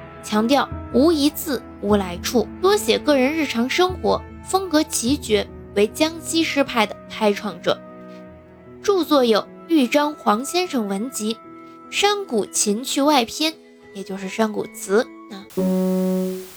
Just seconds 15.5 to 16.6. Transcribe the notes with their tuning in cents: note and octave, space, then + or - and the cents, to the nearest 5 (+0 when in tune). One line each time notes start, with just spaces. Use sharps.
F#3 +5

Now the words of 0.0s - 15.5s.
强调无一字无来处，多写个人日常生活，风格奇绝，为江西诗派的开创者。著作有《豫章黄先生文集》《山谷琴趣外篇》，也就是《山谷词》。